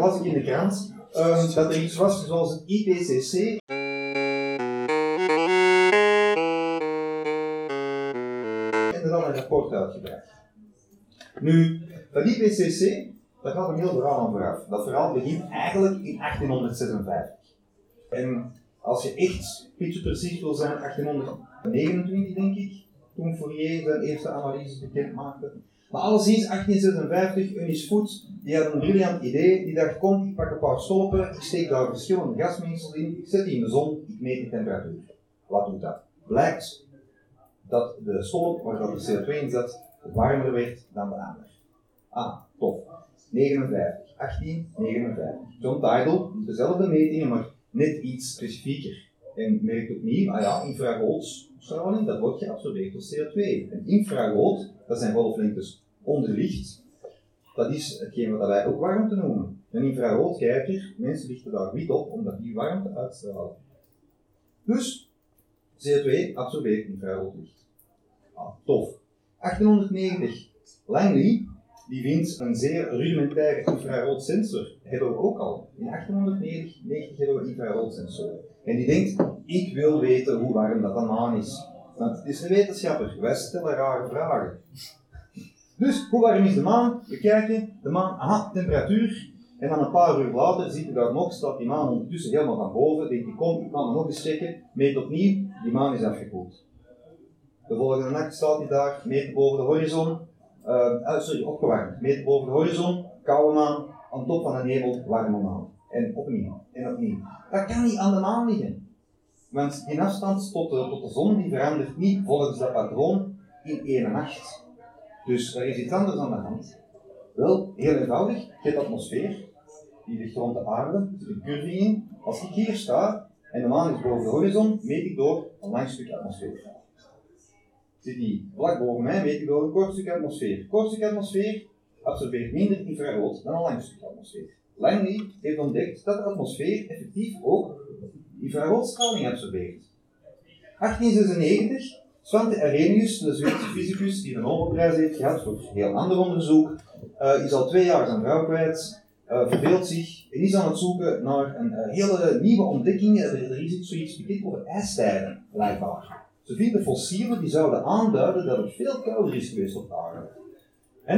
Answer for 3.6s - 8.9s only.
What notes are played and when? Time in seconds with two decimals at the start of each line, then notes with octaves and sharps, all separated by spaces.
3.70 C#3
4.14 C#3
4.59 B2
4.88 D#3
5.18 F#3
5.28 D#3
5.37 E3
5.47 F#3
5.92 G#3
6.36 E3
6.80 D#3
7.25 D#3
7.69 C#3
8.13 B2
8.43 A2
8.72 A2